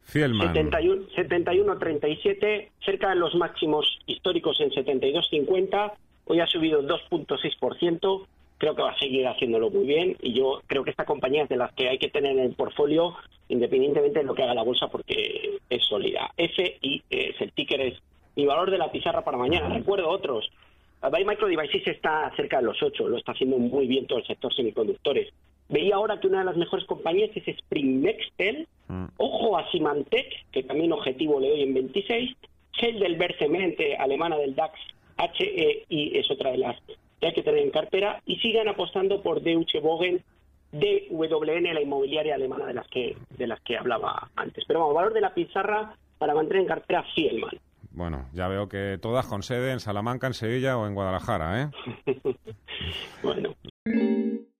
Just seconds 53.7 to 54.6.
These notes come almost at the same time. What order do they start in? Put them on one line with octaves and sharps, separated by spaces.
A3 A#3 C#4 A#4 G4